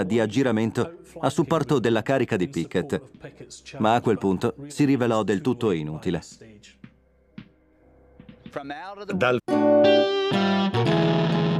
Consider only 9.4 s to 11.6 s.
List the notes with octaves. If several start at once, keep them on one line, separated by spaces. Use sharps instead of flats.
A2 D4 F#4
G4
G#2 G3 F4 E5
A#2 F#4 A#4
D2 E3 G#3 E4
G#3